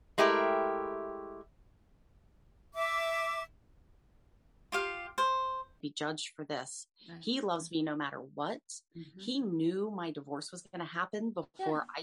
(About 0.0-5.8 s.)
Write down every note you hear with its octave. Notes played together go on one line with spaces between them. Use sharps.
G#3 A3 E4 G4 A#4
E5 D6
F4 G4 F5
C5